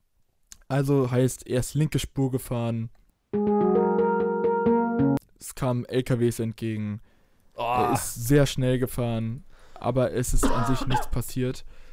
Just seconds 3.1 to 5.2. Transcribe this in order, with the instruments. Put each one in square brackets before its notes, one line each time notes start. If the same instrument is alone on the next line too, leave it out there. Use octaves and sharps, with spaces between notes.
[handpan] G#3 G#4
G#3 G#4
F#3 F#4
A#4
A#4
A#4
A#4
A#3 A#4
C#3 C#4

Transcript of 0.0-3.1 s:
Also heißt, er ist linke Spur gefahren,